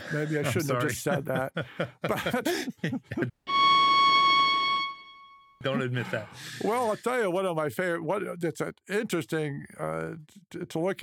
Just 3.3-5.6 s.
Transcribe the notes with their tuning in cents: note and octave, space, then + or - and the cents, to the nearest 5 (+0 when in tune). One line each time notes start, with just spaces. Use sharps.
C#6 -5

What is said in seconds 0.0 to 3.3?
if maybe I shouldn't have just said that, but